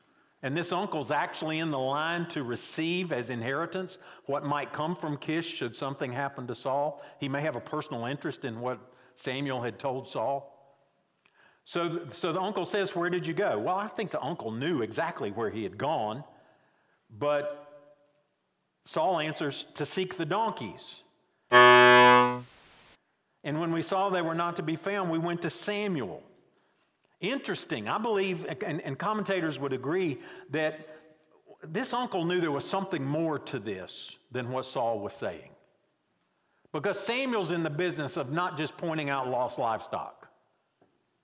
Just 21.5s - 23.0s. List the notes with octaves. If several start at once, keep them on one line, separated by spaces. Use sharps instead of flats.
B2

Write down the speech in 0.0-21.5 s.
And this uncle's actually in the line to receive as inheritance what might come from Kish should something happen to Saul. He may have a personal interest in what Samuel had told Saul. So, so the uncle says, Where did you go? Well, I think the uncle knew exactly where he had gone, but Saul answers, To seek the donkeys.